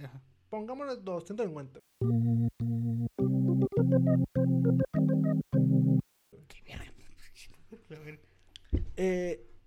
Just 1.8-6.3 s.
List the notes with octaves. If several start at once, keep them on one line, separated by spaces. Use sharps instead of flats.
A#2 A#3 G4
A#2 A#3
C3 G3 C4 G4
F4
G4
G4
C3 F3 C4 A#4
C5
D#5
C3 F3 C4 C5
A#4
C5
D#3 G3 C4 D#5
C5
D#5
C3 D#3 G3 C4 C5